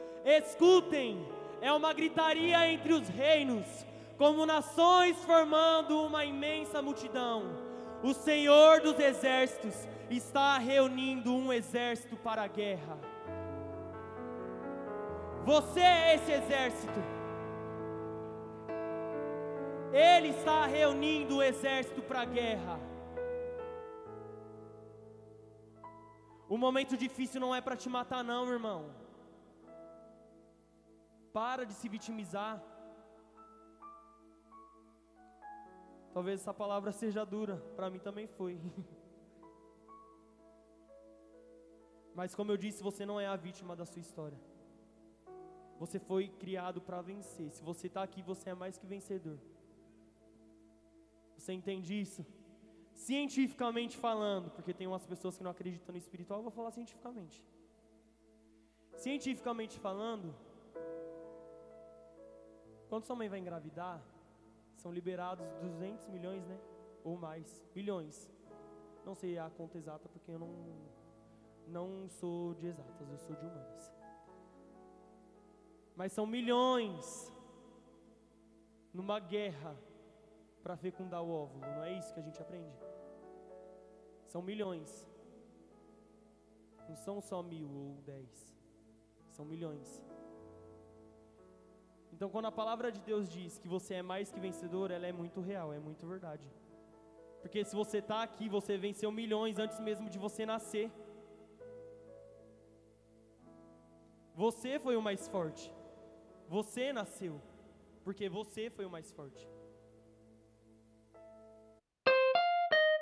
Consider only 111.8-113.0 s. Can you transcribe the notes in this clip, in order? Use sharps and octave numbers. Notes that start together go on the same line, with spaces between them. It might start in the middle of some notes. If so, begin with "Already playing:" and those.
C5
F5
D#5